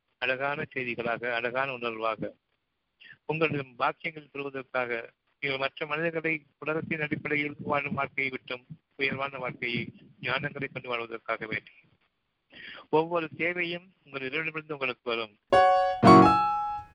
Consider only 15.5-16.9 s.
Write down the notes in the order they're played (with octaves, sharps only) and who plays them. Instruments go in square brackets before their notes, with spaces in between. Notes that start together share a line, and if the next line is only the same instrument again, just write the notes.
[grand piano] C#5 F#5
A#2 C#3 F#3 E4 F#5 C#6
G#5 E6